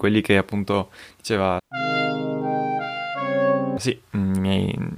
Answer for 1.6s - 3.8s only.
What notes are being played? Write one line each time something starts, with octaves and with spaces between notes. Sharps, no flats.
C3 D#3 G#3 F5
G5
F5
C#3 G3 C4 C#5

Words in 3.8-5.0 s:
sì, mm, i miei